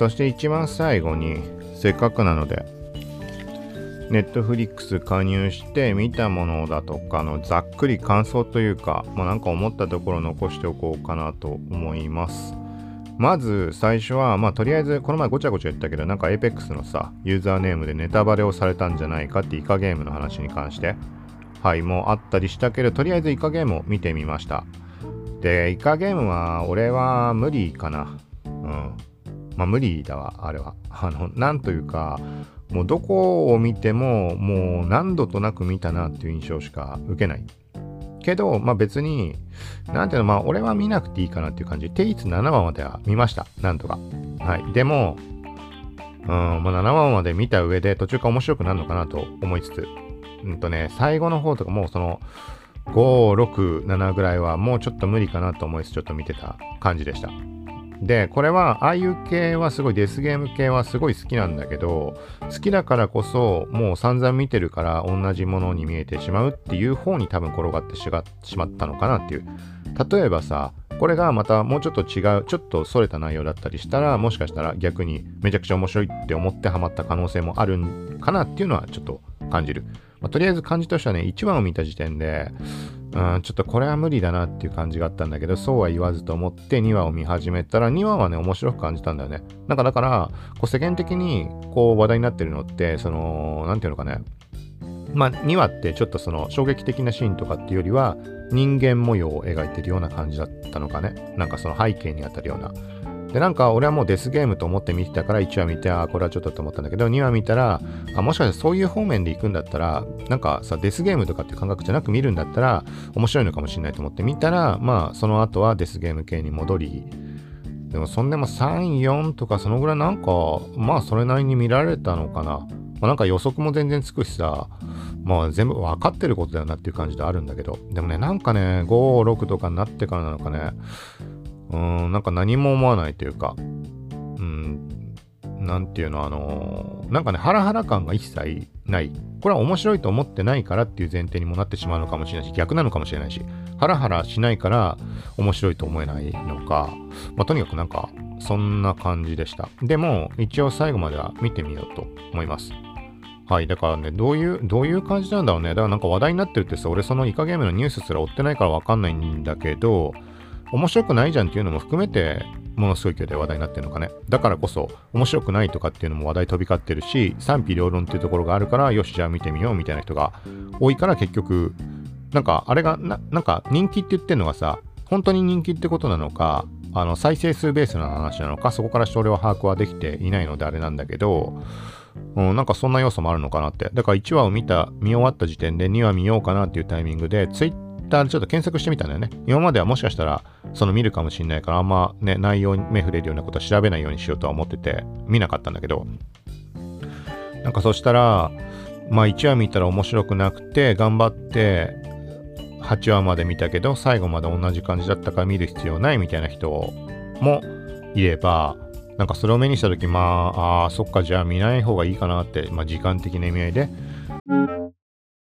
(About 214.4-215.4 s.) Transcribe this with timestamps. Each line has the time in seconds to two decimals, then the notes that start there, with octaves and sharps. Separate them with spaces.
214.49 C#3 F#3 C#4
214.66 F2 C4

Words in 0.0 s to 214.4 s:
そして一番最後にせっかくなのでネットフリックス加入して見たものだとかのざっくり感想というか、まあ、なんか思ったところ残しておこうかなと思います。まず最初は、まあとりあえずこの前ごちゃごちゃ言ったけど、なんか APEX のさ、ユーザーネームでネタバレをされたんじゃないかってイカゲームの話に関して、はい、もうあったりしたけど、とりあえずイカゲームを見てみました。で、イカゲームは、俺は無理かな。うん。まあ無理だわ、あれは。あの、なんというか、もうどこを見ても、もう何度となく見たなっていう印象しか受けない。けど、まあ別に、なんていうの、まあ俺は見なくていいかなっていう感じ。定一7話までは見ました。なんとか。はい。でも、うん、まあ7話まで見た上で途中から面白くなるのかなと思いつつ、うんとね、最後の方とかもうその、5、6、7ぐらいはもうちょっと無理かなと思いつつちょっと見てた感じでした。で、これは、ああいう系はすごい、デスゲーム系はすごい好きなんだけど、好きだからこそ、もう散々見てるから同じものに見えてしまうっていう方に多分転がってしまったのかなっていう。例えばさ、これがまたもうちょっと違う、ちょっと逸れた内容だったりしたら、もしかしたら逆にめちゃくちゃ面白いって思ってハマった可能性もあるんかなっていうのはちょっと感じる。まあ、とりあえず感じとしてはね、1話を見た時点で、うん、ちょっとこれは無理だなっていう感じがあったんだけど、そうは言わずと思って2話を見始めたら、2話はね、面白く感じたんだよね。なんかだから、こう世間的にこう話題になってるのって、その、なんていうのかね。まあ、2話ってちょっとその衝撃的なシーンとかっていうよりは、人間模様を描いてるような感じだったのかね。なんかその背景にあたるような。で、なんか俺はもうデスゲームと思って見てたから1話見て、ああ、これはちょっとと思ったんだけど、2話見たら、あ、もしかしてそういう方面で行くんだったら、なんかさ、デスゲームとかって感覚じゃなく見るんだったら、面白いのかもしれないと思って見たら、まあ、その後はデスゲーム系に戻り、でもそんでも3、4とかそのぐらいなんか、まあそれなりに見られたのかな。まあなんか予測も全然つくしさ、まあ全部分かってることだよなっていう感じであるんだけど、でもね、なんかね、5、6とかになってからなのかね、うん、なんか何も思わないというか、うん、なんていうの、あのー、なんかね、ハラハラ感が一切ない。これは面白いと思ってないからっていう前提にもなってしまうのかもしれないし、逆なのかもしれないし、ハラハラしないから面白いと思えないのか、まあ、とにかくなんか、そんな感じでした。でも、一応最後までは見てみようと思います。はい。だからね、どういう、どういう感じなんだろうね。だからなんか話題になってるってさ、俺そのイカゲームのニュースすら追ってないからわかんないんだけど、面白くないじゃんっていうのも含めて、ものすごい勢いで話題になってるのかね。だからこそ、面白くないとかっていうのも話題飛び交ってるし、賛否両論っていうところがあるから、よし、じゃあ見てみようみたいな人が多いから結局、なんか、あれがな、なんか人気って言ってんのがさ、本当に人気ってことなのか、あの、再生数ベースの話なのか、そこからそれは把握はできていないのであれなんだけど、うん、なんかそんな要素もあるのかなって。だから1話を見た、見終わった時点で2話見ようかなっていうタイミングで、ツイッターでちょっと検索してみたんだよね。今まではもしかしたら、その見るかもしんないから、あんまね、内容に目触れるようなことは調べないようにしようとは思ってて、見なかったんだけど、なんかそしたら、まあ1話見たら面白くなくて、頑張って、8話まで見たけど、最後まで同じ感じだったから見る必要ないみたいな人 もいれば、なんかそれを目にした時、まあ、ああ、そっか、じゃあ見ない方がいいかなって、まあ時間的な意味合いで、